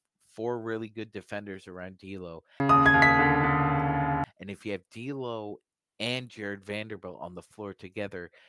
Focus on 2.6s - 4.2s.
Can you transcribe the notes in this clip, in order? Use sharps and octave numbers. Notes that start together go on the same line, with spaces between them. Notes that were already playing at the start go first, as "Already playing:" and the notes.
Already playing: C#3
D#2 D#6
G#6
D#2
B6
D3
D3